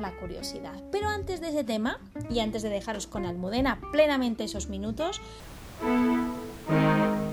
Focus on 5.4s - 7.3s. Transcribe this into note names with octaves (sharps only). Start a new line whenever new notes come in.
B3 E4 A4
D#3 G#3 C4 D#4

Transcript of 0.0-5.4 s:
la curiosidad. Pero antes de ese tema y antes de dejaros con Almudena plenamente esos minutos,